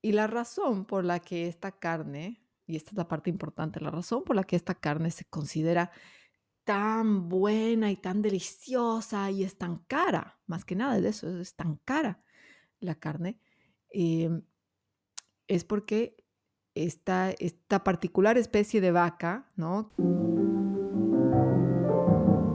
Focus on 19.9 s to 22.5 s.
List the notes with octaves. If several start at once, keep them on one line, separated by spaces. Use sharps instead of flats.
F3
A2
G3
G3
G3
A2
C3
C2
F3
F3
D5
D#3 A4 C5
D#2
D#2